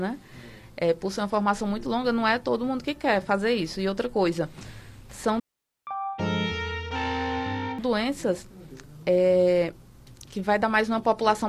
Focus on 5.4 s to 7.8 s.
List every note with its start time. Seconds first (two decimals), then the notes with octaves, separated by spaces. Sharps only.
5.87 G5 D6
6.19 G2 F3 G#3 A4 A#4
6.50 E2
6.91 C4 A#4 A5
7.46 G2